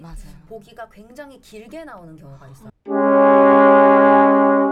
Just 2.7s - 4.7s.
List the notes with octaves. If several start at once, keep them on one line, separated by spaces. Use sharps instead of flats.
G#3 C#4 G4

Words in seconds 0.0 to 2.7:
맞아요. 보기가 굉장히 길게 나오는 경우가 있어요.